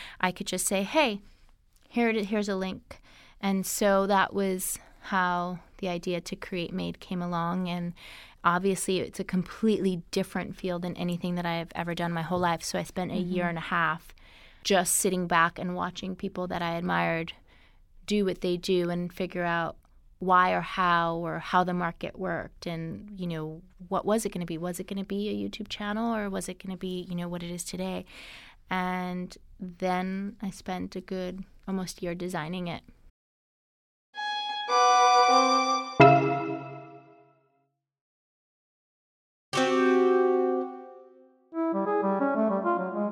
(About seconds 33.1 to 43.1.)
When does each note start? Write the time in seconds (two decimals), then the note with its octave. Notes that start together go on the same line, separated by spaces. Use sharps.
34.16 G#5
34.69 B4 F#5 D6
35.30 C4
36.00 C#3 E4 F5 E6
39.53 C4 F#4 G4
41.55 E4
41.74 G3
41.86 G#4
42.03 G3
42.20 C#4
42.36 A3
42.50 G3
42.65 F4
42.78 F#3
42.93 G#3